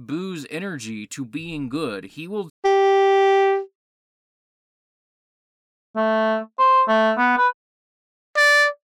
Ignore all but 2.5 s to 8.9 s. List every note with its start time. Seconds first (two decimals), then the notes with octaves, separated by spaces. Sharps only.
2.65 G4
5.97 A3
6.59 C5
6.88 A3
7.18 B3
7.38 B4
8.37 D5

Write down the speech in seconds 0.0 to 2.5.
Buu's energy to being good, he will